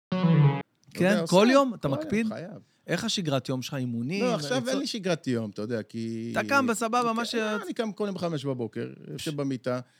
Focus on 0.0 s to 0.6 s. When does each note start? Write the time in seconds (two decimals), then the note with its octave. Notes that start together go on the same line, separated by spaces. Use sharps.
0.12 F#3
0.23 E3
0.34 D3
0.43 C#3